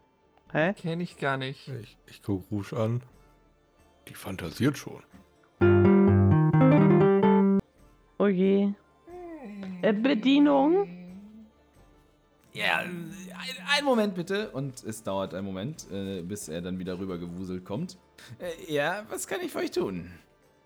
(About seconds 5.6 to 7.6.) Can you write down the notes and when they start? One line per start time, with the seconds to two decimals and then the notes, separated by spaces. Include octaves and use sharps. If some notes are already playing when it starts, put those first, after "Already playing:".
5.61 G2 F4
5.85 G3
6.07 G2
6.31 D#3
6.53 D#3
6.61 C4
6.71 D4
6.78 G3 D#4
6.90 F4
7.00 G3 G4
7.23 G3 A4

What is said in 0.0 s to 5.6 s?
Hä? Kenne ich gar nicht. Ich, ich gucke Rouge an. Die fantasiert schon.